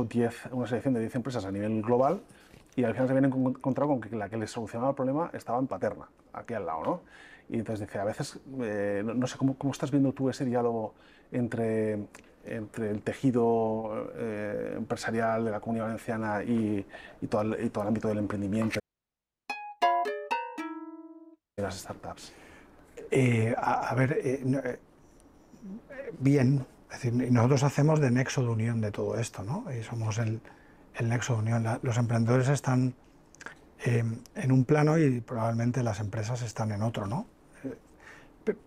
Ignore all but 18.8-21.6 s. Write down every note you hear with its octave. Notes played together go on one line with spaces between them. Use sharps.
G#5
F4 C#5 F5 B5
G#4 D5
B4 C5 A5 A#5
D#4 E4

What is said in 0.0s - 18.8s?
10, una selección de 10 empresas a nivel global y al final se habían encontrado con que la que les solucionaba el problema estaba en Paterna, aquí al lado, ¿no? Y entonces dice, a veces, eh, no, sé, ¿cómo, ¿cómo, estás viendo tú ese diálogo entre, entre el tejido eh, empresarial de la comunidad valenciana y, y, todo el, y, todo el, ámbito del emprendimiento